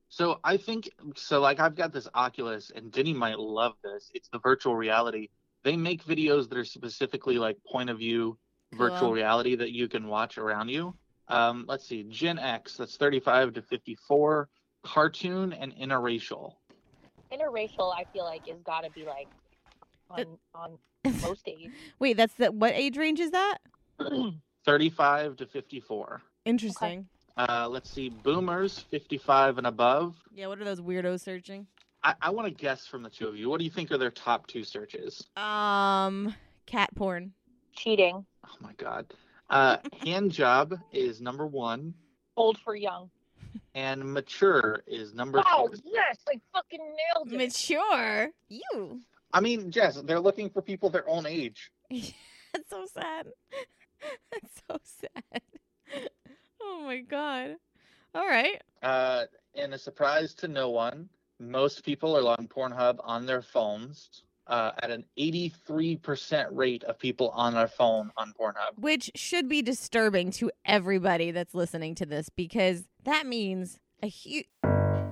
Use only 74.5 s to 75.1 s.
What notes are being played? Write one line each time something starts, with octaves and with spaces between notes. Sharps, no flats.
G1